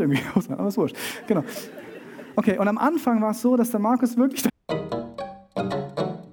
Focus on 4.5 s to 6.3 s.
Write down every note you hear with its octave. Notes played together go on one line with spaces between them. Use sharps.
E2 C3 D#3 B5 D#6
A#2 E4
C#5 G5
B1 G2 F5 D#6
C#3 F4 F#4 E5 A5 A#5
D3 E3 F#3 A3 F#4